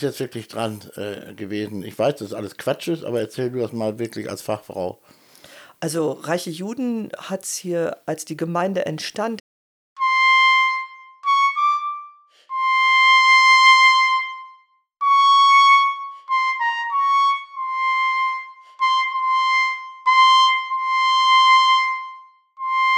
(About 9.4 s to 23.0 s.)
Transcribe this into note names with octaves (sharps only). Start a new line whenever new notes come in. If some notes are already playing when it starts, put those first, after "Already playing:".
C6
C#6
D6
C6
C#6
C6
A#5
C#6
C6
C6
C6
C6
C6
C6